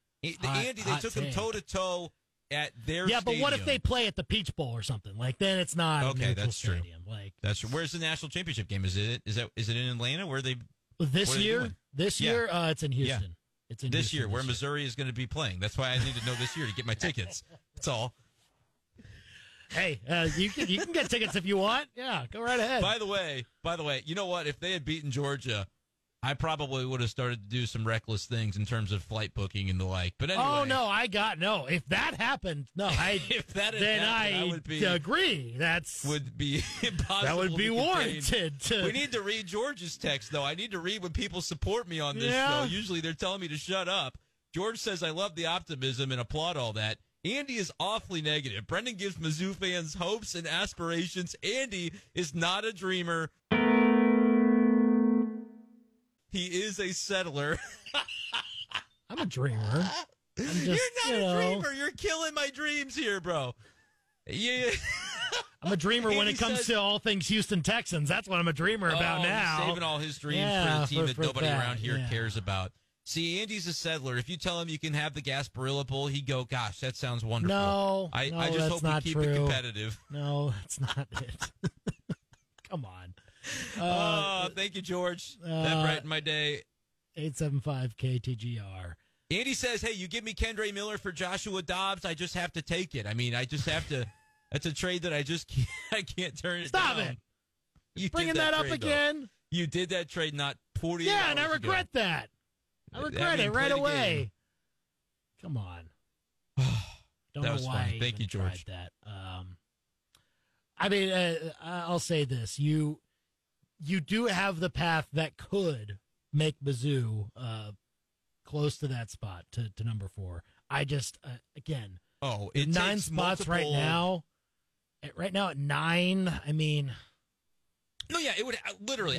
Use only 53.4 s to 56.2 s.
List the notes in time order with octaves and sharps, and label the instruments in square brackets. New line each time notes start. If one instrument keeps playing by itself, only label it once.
[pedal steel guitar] A3 B3 A#4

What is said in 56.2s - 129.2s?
He is a settler. I'm a dreamer. I'm just, You're not you a dreamer. You're killing my dreams here, bro. Yeah. I'm a dreamer when it comes says- to all things Houston Texans. That's what I'm a dreamer oh, about Oh, he's now. saving all his dreams Yeah, for the team for- that for nobody that, around here yeah. cares about. See, Andy's a settler. If you tell him you can have the Gasparilla Bowl, he'd go, "Gosh, that sounds wonderful." No, I, no, I just hope we keep it competitive. No, that's not it. Come on. oh, uh, thank you, George. that uh, brightened my day. 875 KTGR. Andy says, "Hey, you give me Kendre Miller for Joshua Dobbs, I just have to take it. I mean, I just have to. That's a trade that I just can't, I can't turn it Stop down. it. You Bringing did that, up trade, though. again. You did that trade not forty. Yeah, and I hours ago. regret that. I regret mean, it right away. game. Come on. Don't That know was why funny. I Thank you, George. that. Um, I mean, uh, I'll say this: you you do have the path that could make Mizzou uh, close to that spot to, to number four. I just uh, again Oh, it nine spots right now. At, right now at nine. I mean, No, yeah, it would uh, literally.